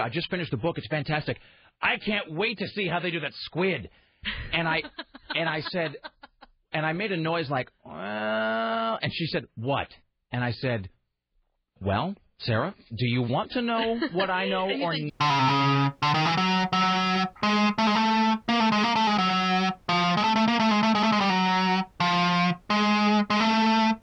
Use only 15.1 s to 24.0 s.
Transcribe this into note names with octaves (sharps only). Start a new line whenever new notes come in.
D3
C#3
C3
C#3
D3
D#3
E3
F#3
F#3
G#3
A3
G#3
A3
A#3
A3
G#3
A#3
A3
G#3
F#3
F3
G#3
A3
A3
A#3
A3
G#3
A3
G#3
A3
G#3
G3
F#3
F3
G#3
G#3
A3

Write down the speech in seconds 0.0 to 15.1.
I just finished the book. It's fantastic. I can't wait to see how they do that squid." And I and I said, and I made a noise like, "Well," and she said, "What?" And I said, "Well, Sarah, do you want to know what I know And he's or like, You